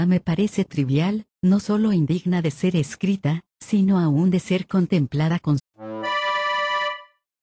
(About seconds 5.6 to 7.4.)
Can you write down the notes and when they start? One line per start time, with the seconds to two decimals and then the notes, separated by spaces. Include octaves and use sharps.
5.77 A2
6.03 D5 B5